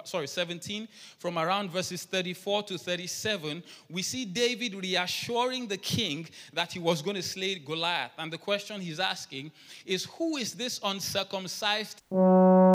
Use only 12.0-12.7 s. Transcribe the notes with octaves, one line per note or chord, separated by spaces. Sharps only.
F#3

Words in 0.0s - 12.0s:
sorry, 17, from around verses 34 to 37, we see David reassuring the king that he was going to slay Goliath. And the question he's asking is, who is this uncircumcised